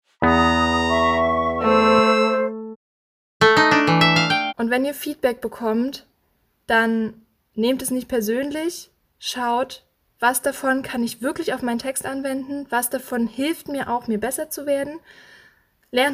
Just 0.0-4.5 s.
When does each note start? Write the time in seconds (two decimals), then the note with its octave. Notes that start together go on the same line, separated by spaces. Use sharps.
0.22 E2 B3 A#5 D#6
0.89 E5 C#6
1.61 A3 C5 E6
3.41 A3
3.57 D#4
3.71 D4
3.87 E3
4.01 E5
4.16 F5
4.30 G5